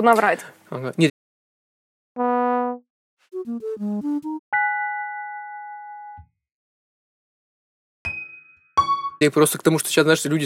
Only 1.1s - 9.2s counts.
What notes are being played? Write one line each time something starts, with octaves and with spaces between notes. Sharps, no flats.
B3
F#4
A#3
A4
G#3
D4
D#4
G#5 F#6 B6
D#7
C#6